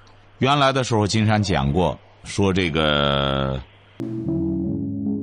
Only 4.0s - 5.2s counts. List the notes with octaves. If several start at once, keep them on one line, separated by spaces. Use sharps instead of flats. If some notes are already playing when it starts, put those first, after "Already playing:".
Already playing: B2 A3 C#4 E4
E2 D3 F#3 C#4 E4
G#2 G#3 C#4
G#3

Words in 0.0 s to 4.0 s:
原来的时候，金山讲过，说这个